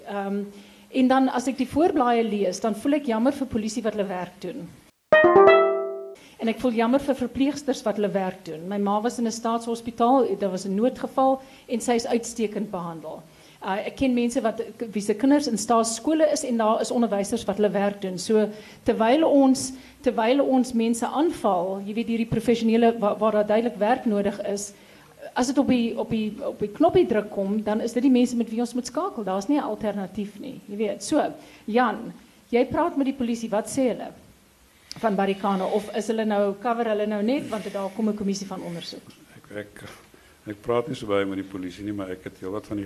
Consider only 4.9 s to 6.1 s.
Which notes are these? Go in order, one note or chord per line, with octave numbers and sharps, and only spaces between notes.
D#5
F4
G4
E5